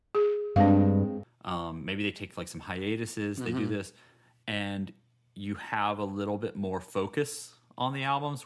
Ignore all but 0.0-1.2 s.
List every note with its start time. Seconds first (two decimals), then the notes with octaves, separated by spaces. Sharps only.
0.15 G#4
0.56 G2 G#3 C4 D4 F5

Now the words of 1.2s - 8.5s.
Um, maybe they take like some hiatuses. They Mm-hmm. do this, and you have a little bit more focus on the albums.